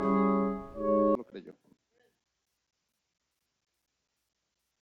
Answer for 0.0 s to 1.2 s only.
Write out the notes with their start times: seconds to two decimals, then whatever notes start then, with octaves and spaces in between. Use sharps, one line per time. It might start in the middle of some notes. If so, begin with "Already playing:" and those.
Already playing: G3 C#4 E4 G#4 C#5
0.75 G#3 D#4 G4 C#5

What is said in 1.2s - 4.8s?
lo creyó.